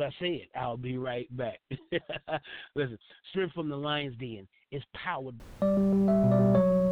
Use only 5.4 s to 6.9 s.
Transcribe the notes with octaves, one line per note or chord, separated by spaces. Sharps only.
G3 D5
G3
G3
G3 E5
B2
D5
G3
F#3 C#5
F#3